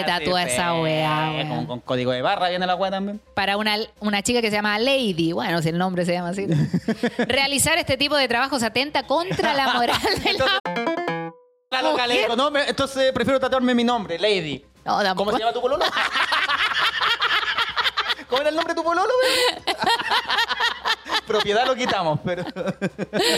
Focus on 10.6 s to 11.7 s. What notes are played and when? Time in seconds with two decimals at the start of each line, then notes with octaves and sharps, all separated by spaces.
10.65 F3
10.76 A#3
10.87 E4
10.97 F4
11.08 E3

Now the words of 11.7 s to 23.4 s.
la la le mujer. no, me- entonces prefiero tatuarme mi nombre, Lady. No. ¿Cómo se llama tu pololo? ¿Cómo era el nombre de tu pololo? Propiedad lo quitamos, pero.